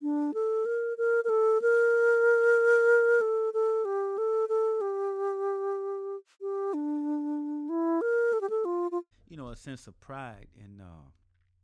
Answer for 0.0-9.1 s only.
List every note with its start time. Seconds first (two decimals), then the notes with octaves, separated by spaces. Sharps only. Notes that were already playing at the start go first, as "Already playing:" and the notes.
0.02 D4
0.34 A4
0.66 A#4
0.98 A#4
1.24 A#4
1.29 A4
1.62 A#4
3.21 A4
3.54 A4
3.85 G4
4.18 A4
4.49 A4
4.81 G4
6.41 G4
6.74 D4
7.69 E4
8.01 A#4
8.33 A4
8.41 G4
8.50 A4
8.65 F4
8.91 F4